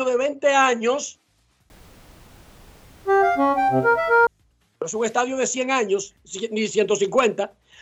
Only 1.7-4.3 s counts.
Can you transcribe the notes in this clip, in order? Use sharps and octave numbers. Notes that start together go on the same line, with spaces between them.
G4
F5
C#4
G5
C3
A#4
E5
A#4